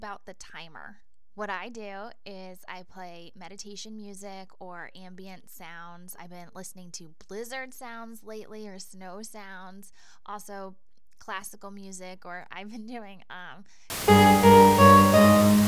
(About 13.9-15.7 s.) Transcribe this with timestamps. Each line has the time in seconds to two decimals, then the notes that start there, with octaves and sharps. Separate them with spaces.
14.08 G2 G#4
14.43 G2 A#4
14.78 G2 C#5
15.13 G#2 D#5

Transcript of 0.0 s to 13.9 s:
about the timer. What I do is I play meditation music or ambient sounds. I've been listening to blizzard sounds lately or snow sounds, also classical music, or I've been doing um,